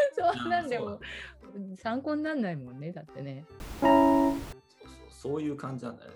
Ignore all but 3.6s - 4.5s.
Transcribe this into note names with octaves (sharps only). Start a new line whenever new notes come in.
C#4 E4 A#5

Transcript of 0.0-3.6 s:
そんなんでも参考にならないもんねだってね。